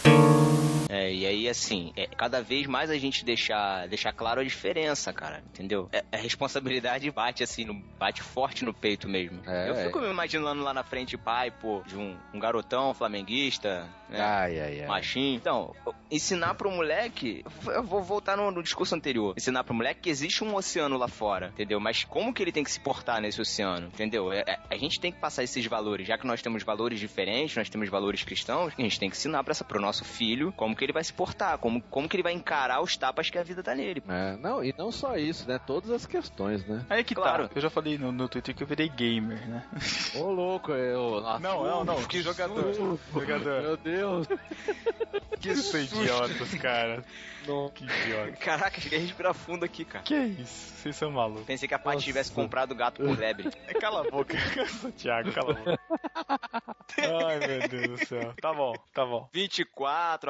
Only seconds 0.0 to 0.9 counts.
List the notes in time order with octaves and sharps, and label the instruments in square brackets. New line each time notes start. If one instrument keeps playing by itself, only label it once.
[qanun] D3 D#3 A#3 C#5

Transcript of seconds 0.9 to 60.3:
É, e aí, assim, é, cada vez mais a gente deixar, deixar claro a diferença, cara, entendeu? É, a responsabilidade bate assim, no, bate forte no peito mesmo. É, Eu é. fico me imaginando lá na frente, pai, pô, de um, um garotão flamenguista, né? Ai, ai, ai. machinho. Então, ensinar pro moleque, eu vou voltar no, no discurso anterior, ensinar pro moleque que existe um oceano lá fora, entendeu? Mas como que ele tem que se portar nesse oceano, entendeu? É- é- a gente tem que passar esses valores, já que nós temos valores diferentes, nós temos valores cristãos, a gente tem que ensinar para pro nosso filho como que ele vai se portar, como, como que ele vai encarar os tapas que a vida dá nele. É, não, e não só isso, né? Todas as questões, né? Aí que Claro. tá. Eu já falei no, no Twitter que eu virei gamer, né? Ô, louco, eu. Nossa, Não, não, não. Que jogador. jogador. Meu Deus. Que idiotas, cara. Que idiota. Caraca, cheguei a respirar fundo aqui, cara. Que isso? Vocês são malucos. Pensei que a Paty tivesse comprado o gato por lebre. Cala a boca, Thiago, cala a boca. Ai, meu Deus do céu. Tá bom, tá bom. 24,